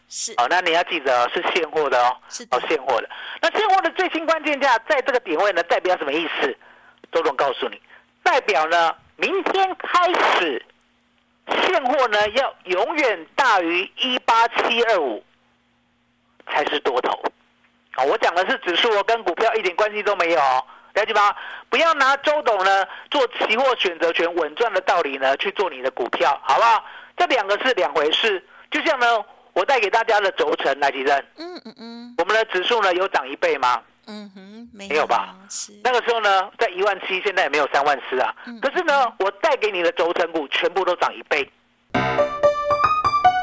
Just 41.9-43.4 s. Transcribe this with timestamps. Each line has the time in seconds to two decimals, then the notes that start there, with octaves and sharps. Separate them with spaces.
41.94 C2
42.18 D5
42.43 D5
42.71 D6
42.84 D#6
43.05 D6
43.24 F#5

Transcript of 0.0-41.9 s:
是哦，那你要记得哦是现货的哦。是的哦，现货的。那现货的最新关键价在这个点位呢，代表什么意思？周总告诉你，代表呢，明天开始现货呢要永远大于一八七二五才是多头。哦，我讲的是指数哦，跟股票一点关系都没有哦，了解吗？不要拿周董呢做期货选择权稳赚的道理呢去做你的股票，好不好？这两个是两回事。就像呢，我带给大家的轴承来提升，嗯嗯嗯我们的指数呢有涨一倍吗？嗯哼，没没有吧？是那个时候呢，在一万七，现在也没有三万四啊嗯。可是呢，我带给你的轴承股全部都涨一倍，